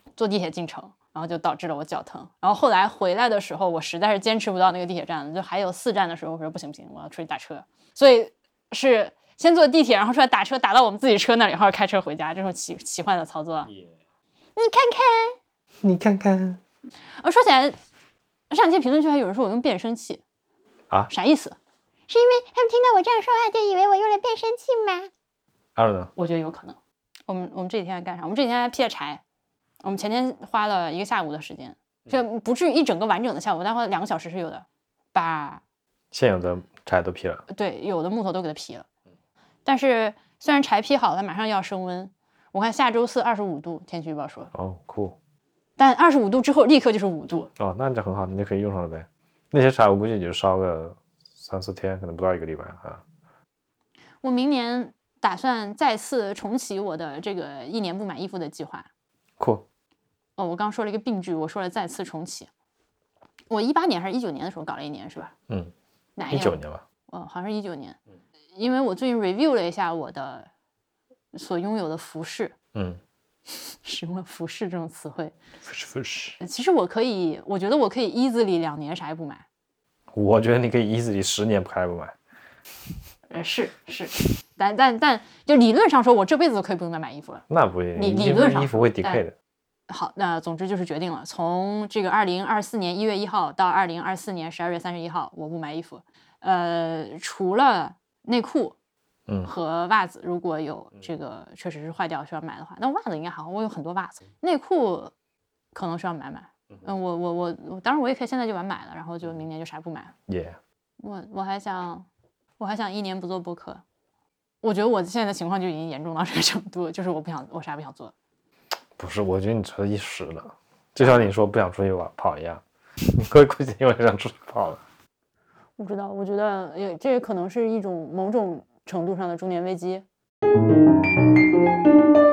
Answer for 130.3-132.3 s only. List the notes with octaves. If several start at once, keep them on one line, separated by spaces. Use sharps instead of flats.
G#4
A2
D#3
F#2
D7
B1
C7
F3
G#5
D4
D4
D5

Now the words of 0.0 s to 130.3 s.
坐地铁进城，然后就导致了我脚疼。然后后来回来的时候，我实在是坚持不到那个地铁站了，就还有四站的时候，我说不行不行，我要出去打车。所以是先坐地铁，然后出来打车，打到我们自己车那里，然后开车回家，这种奇奇幻的操作。你看看，你看看呃，说起来，上期评论区还有人说我用变声器啊啥意思？是因为他们听到我这样说话，就以为我用了变声器吗？二呢？我觉得有可能。我们我们这几天在干啥？我们这几天在劈柴。我们前天花了一个下午的时间，这不至于一整个完整的下午，但花了两个小时是有的，把现有的柴都劈了。对有的木头都给它劈了。但是虽然柴劈好了，马上要升温，我看下周四二十五度，天气预报说，哦，酷。但二十五度之后立刻就是五度，哦，那就很好，你就可以用上了呗。那些柴我估计也就烧个三四天，可能不到一个礼拜啊。我明年打算再次重启我的这个一年不买衣服的计划。酷，哦，我刚说了一个病句，我说了再次重启。我一八年还是一九年的时候搞了一年是吧？嗯，哪一一九年吧。哦，好像是一九年，因为我最近 review 了一下我的 所拥有的服饰，嗯，使用了服饰这种词汇。服饰，服饰其实我可以，我觉得我可以 easily 两年啥也不买。我觉得你可以 easily 十年不开不买。呃，是是，但但但就理论上说，我这辈子都可以不用再买衣服了。那不一定，理理论上衣服会但 decay 的。好，那总之就是决定了，从这个二零二四年一月一号到二零二四年十二月三十一号，我不买衣服。呃，除了内裤嗯和袜子，如果有这个确实是坏掉需要买的话，那袜子应该还好，我有很多袜子。内裤可能需要买买。嗯，我我我我，当然我也可以现在就把它买了，然后就明年就啥不买了。耶，我我还想，我还想一年不做播客。我觉得我现在的情况就已经严重到这个程度，就是我不想，我啥也不想做。不是，我觉得你这一时的，就像你说不想出去玩跑一样，你会估计因为想出去跑了。不知道，我觉得也这也可能是一种某种程度上的中年危机。